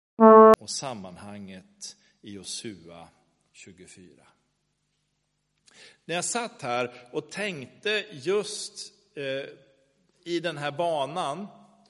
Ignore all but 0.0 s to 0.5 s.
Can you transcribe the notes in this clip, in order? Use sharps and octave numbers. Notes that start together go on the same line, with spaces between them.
A3